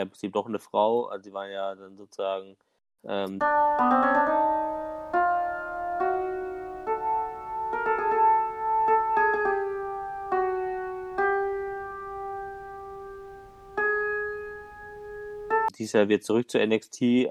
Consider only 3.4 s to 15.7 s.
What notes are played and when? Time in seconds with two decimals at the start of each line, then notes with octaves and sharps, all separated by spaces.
3.41 D4
3.79 B3
3.91 C4
4.03 C#4
4.15 D4
4.27 D#4
5.13 F4
6.00 F#4
6.87 A4
7.73 A#4
7.86 A4
7.98 G#4
8.11 A4
8.88 A4
9.17 G#4
9.34 G#4
9.45 G4
10.32 F#4
11.18 G4
13.77 G#4
15.50 A4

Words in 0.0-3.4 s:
im Prinzip doch eine Frau. Also sie war ja dann sozusagen ähm,